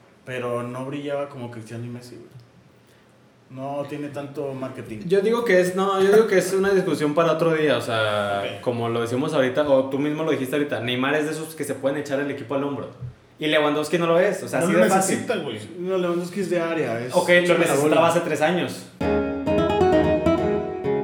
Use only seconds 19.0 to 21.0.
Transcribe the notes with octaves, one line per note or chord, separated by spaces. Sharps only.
D#2 D#3 G#3 C#4
D#2 D#3 G#3 D#4
E4
G#4
F#4
D#2 D#3 G#3 D#4
D#4
E4
D#2 D#3 G#3 F#4
C#3 G#3